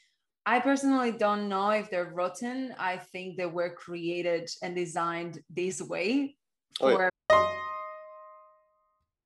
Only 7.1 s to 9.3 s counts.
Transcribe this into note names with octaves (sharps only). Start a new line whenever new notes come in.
D#5 C6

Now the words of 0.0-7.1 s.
i personally don't know if they're rotten. I think they were created and designed this way for oh, yeah.